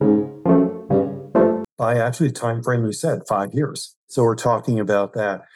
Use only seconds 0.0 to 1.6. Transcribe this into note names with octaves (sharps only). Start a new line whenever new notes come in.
G#2 C#3
F#2 F3 A3
G2 C#3
G2 F3 A3